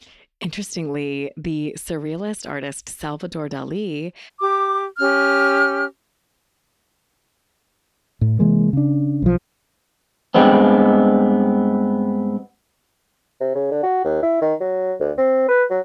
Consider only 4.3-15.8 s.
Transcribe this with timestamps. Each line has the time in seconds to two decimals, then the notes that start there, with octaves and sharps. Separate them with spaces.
4.40 G4 D6
4.99 C#4 G4 F6
8.21 A2
8.39 C3 E3 G#3 A#3
8.73 C#3 D4
9.22 B1 F3
10.34 G2 G3 G#3 B3 C4
13.40 C3
13.55 C#3
13.71 D3
13.83 F#4
14.05 D#2
14.23 E4
14.41 D#3
14.61 F#3
15.00 D2
15.18 C4
15.49 B4
15.70 F#3